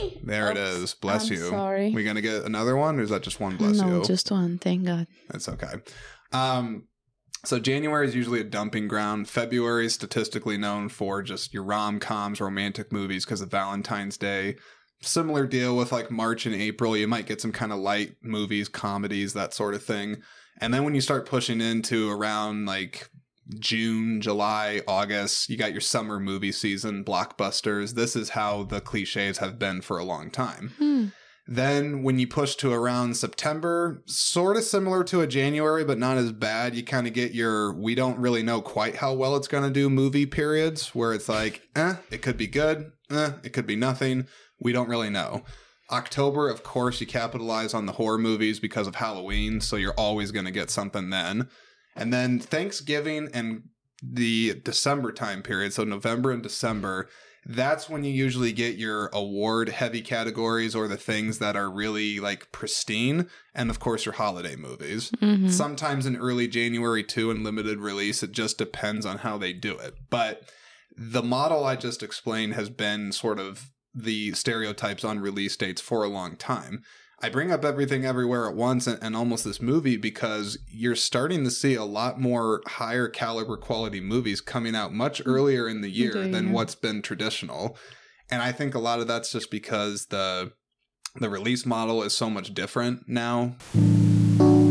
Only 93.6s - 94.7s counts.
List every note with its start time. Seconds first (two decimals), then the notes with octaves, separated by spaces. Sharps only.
93.74 A2 E3 G3 D4
94.40 D4 F#4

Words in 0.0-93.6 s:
There it Oops, is. Bless I'm you. sorry. We gonna get another one, or is that just one? Bless no, you. just one. Thank God. That's okay. Um, so January is usually a dumping ground. February is statistically known for just your rom coms, romantic movies because of Valentine's Day. Similar deal with like March and April. You might get some kind of light movies, comedies, that sort of thing. And then when you start pushing into around like June, July, August, you got your summer movie season, blockbusters. This is how the cliches have been for a long time. Hmm. Then when you push to around September, sort of similar to a January, but not as bad, you kind of get your we don't really know quite how well it's going to do movie periods where it's like, eh, it could be good, eh, it could be nothing. We don't really know. October, of course, you capitalize on the horror movies because of Halloween, so you're always going to get something then. And then Thanksgiving and the December time period, so November and December, that's when you usually get your award heavy categories or the things that are really like pristine. And of course, your holiday movies. Mhm. Sometimes in early January too, in limited release. It just depends on how they do it. But the model I just explained has been sort of the stereotypes on release dates for a long time. I bring up everything everywhere at once and, and almost this movie because you're starting to see a lot more higher caliber quality movies coming out much mm-hmm. earlier in the year Okay, than yeah. what's been traditional. And I think a lot of that's just because the the release model is so much different now.